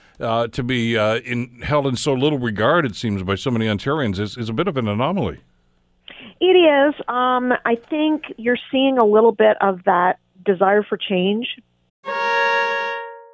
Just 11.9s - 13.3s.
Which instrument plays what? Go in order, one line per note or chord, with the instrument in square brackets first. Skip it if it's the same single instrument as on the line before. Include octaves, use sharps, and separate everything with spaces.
[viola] A#4 C#5